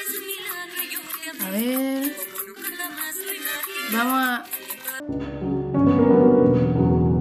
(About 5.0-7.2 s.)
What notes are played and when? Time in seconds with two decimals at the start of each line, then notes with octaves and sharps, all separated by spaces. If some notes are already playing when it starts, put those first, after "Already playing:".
Already playing: D4
5.08 C#2
5.41 C#3 F#3
5.74 G1 C#4
5.86 B3
5.98 A#3
6.08 G2 F#3 B3
6.41 E1
6.75 E2 C#3 F#3